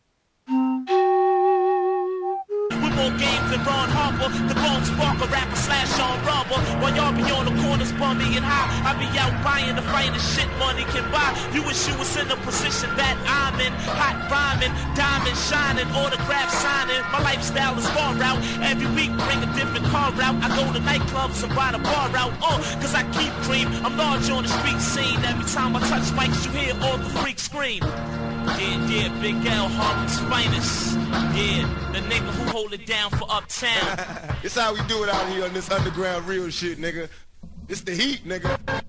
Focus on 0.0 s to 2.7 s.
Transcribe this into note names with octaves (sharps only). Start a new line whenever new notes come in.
C4 A#5
F#4 G5
G5
G#4